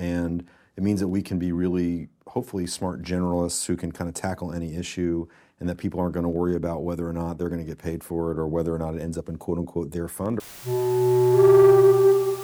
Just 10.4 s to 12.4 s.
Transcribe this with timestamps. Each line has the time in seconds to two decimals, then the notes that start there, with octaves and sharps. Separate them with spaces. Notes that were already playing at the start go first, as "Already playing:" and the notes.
10.65 B2
11.33 G4